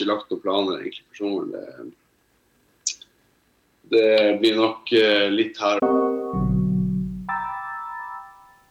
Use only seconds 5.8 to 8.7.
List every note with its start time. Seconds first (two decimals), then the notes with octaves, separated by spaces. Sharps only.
5.82 C4 G4 A#4 D#5 F#5 C#6
6.33 G#1 B2 D3 F#3
7.29 G5 A#5 B5 D6 E6 A6